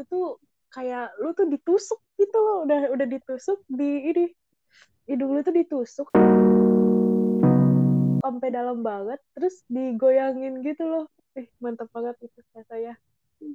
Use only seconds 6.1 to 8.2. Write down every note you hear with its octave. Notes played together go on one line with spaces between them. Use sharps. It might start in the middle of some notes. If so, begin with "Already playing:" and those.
G3 A#3 D#4 F#4 A#4
C#3 F#3 B3 D#4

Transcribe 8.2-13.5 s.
sampai dalam banget terus digoyangin gitu loh. Eh mantap banget itu saya